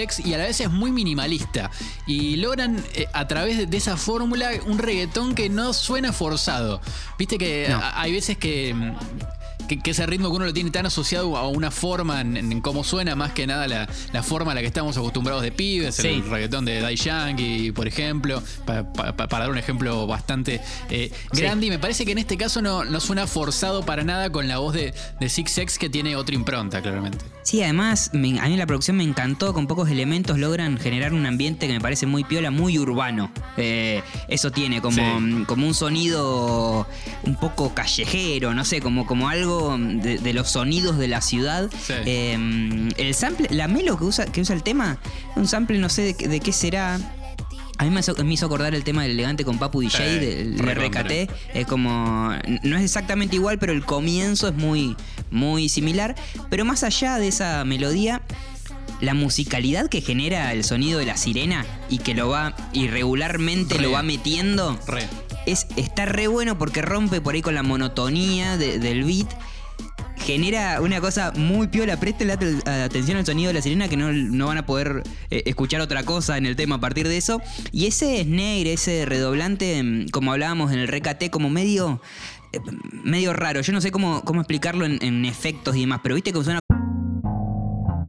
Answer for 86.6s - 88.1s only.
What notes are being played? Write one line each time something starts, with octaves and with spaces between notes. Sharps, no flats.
F2 A#3 C4
D#1 G#2
E2 C#3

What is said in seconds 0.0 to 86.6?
X y a la vez es muy minimalista. Y logran a través de, de esa fórmula un reggaetón que no suena forzado. Viste que No. a- hay veces que. Mm, que, que ese ritmo que uno lo tiene tan asociado a una forma en, en cómo suena, más que nada la, la forma a la que estamos acostumbrados de pibes, Sí. el reggaetón de Dai Yankee, por ejemplo, pa- pa- pa- para dar un ejemplo bastante eh, Sí. grande. Y me parece que en este caso no, no suena forzado para nada con la voz de, de Six X que tiene otra impronta, claramente. Sí, además, me- a mí la producción me encantó, con pocos elementos logran generar un ambiente que me parece muy piola, muy urbano. Eh, eso tiene como, Sí. como un sonido un poco callejero, no sé, como, como algo de, de los sonidos de la ciudad. Sí. Eh, el sample, la melo que usa, que usa el tema, un sample no sé de, qué- de qué será. A mí me hizo, me hizo acordar el tema del elegante con Papu DJ. RKT. Es como. No es exactamente igual, pero el comienzo es muy, muy similar. Pero más allá de esa melodía, la musicalidad que genera el sonido de la sirena y que lo va irregularmente Re. lo va metiendo. Re. Es, está re bueno porque rompe por ahí con la monotonía de- del beat. Genera una cosa muy piola. Presten atención al sonido de la sirena que no, no van a poder eh, escuchar otra cosa en el tema a partir de eso. Y ese snare, ese redoblante, mm, como hablábamos en el RKT, como medio. eh, medio raro. Yo no sé cómo, cómo explicarlo en, en efectos y demás, pero viste que suena